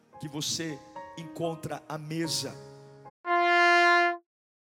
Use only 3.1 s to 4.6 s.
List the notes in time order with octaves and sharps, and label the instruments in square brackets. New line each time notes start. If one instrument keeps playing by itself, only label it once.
[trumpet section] F4